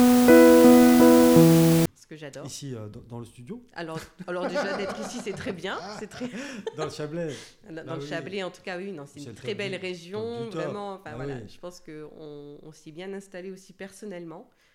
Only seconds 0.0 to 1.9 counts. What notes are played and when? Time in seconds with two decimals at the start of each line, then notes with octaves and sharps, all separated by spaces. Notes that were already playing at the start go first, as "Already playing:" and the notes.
Already playing: B3
0.28 E4 B4
0.64 B3
1.00 E4 B4
1.36 E3